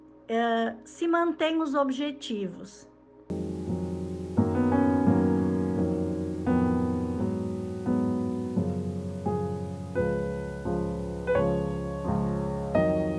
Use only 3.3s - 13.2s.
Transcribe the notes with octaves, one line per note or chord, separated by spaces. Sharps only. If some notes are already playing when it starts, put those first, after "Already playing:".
Already playing: F2 D#3 F#3 G#3
F2 D#3 F#3
F#2 D#3 F#3 A#3
B3
C#4
F#2 D#3 F#3 A#3
F2 D#3 F#3
F2 D#3 F#3 B3
G#2 F#3
G#2 F#3 B3
F#2 C#3 F3
F#2 C#3 F3 G#4
C#2 C#3 F3 B4
C#2 C#3 F3
B4
C#2 C#3 F3 C#5
C#2 C#3 F3
F2 D#3 F#3 D#5